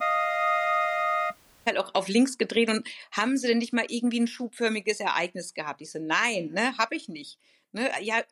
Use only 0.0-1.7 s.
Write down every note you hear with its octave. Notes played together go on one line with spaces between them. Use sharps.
D#5 F5 D#6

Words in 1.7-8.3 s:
halt auch auf links gedreht und haben sie denn nicht mal irgendwie ein schubförmiges Ereignis gehabt? Ich so, nein, ne, habe ich nicht. Ne, ja,